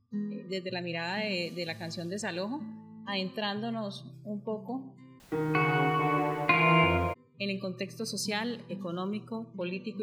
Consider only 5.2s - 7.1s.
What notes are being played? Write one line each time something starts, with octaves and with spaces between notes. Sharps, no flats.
D#3
C#3 F#4
D3
E3 F4 A#4
F2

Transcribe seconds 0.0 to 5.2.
desde la mirada de, de, la canción Desalojo, adentrándonos un poco